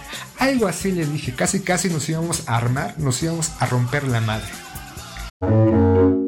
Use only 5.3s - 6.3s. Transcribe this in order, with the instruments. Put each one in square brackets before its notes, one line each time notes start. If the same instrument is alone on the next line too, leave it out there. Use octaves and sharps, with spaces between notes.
[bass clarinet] F#2
[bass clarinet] A2 [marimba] A3 D#4 A4
[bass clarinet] A2
[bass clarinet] F#2 [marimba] A3
[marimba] C#4 F#4 A#4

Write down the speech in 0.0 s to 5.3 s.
Algo así le dije, casi casi nos íbamos a armar, nos íbamos a romper la madre.